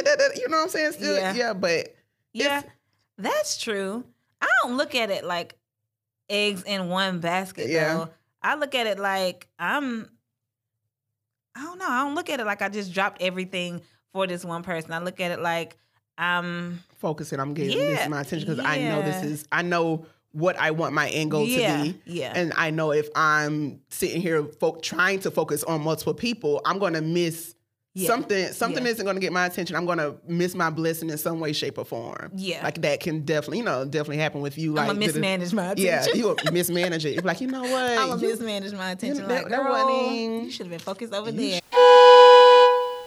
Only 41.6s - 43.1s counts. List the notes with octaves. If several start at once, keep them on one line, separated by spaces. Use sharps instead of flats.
B4 G#5